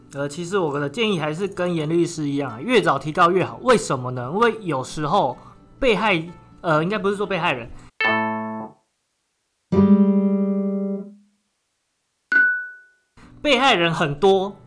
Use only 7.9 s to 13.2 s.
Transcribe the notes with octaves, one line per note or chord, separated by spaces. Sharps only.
A2 A4
G3 G#3
F#6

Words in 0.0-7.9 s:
呃，其实我的建议还是跟严律师一样，越早提告越好。为什么呢？因为有时候被害呃，应该不是说被害人，